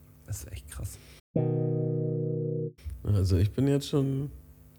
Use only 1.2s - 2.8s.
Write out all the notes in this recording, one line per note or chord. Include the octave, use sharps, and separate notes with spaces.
B2 D#3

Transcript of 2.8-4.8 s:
Also ich bin jetzt schon